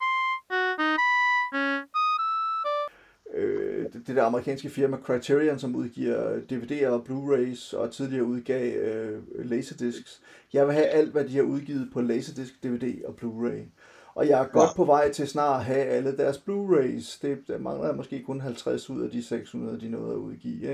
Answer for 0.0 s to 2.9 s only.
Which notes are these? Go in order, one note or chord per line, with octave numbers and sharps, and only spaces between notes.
C6
F#4
D#4
B5
C#4
D#6
E6
D5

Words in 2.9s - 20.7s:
øh, det, der amerikanske firma Criterion, som udgiver DVD'er og Blu-rays og tidligere udgav øh, Laserdiscs. Jeg vil have alt, hvad de har udgivet på Laserdisc, DVD og Blu-ray. Og jeg er godt på vej til snart at have alle deres Blu-rays. Det, der mangler måske kun 50 ud af de 600, de nåede at udgive.